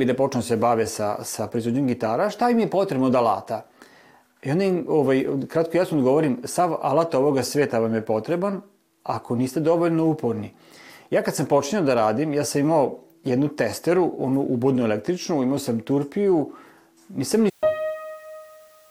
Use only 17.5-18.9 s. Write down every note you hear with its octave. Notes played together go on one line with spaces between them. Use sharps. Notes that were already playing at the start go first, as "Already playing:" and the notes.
D#5